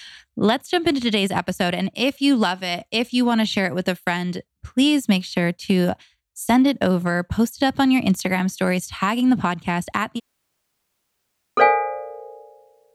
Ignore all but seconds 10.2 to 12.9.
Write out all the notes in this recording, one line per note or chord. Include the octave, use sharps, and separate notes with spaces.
A4 A#4 C5 D5 F5 G#5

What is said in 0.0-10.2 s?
let's jump into today's episode. And if you love it, if you want to share it with a friend, please make sure to send it over, post it up on your Instagram stories, tagging the podcast at The